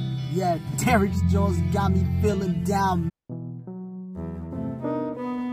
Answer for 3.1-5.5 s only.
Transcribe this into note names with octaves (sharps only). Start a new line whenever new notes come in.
B2 E3
F#3
E2
G2 C3 F3 A3 C4
B3 D4 D#4 A#4
B3 B4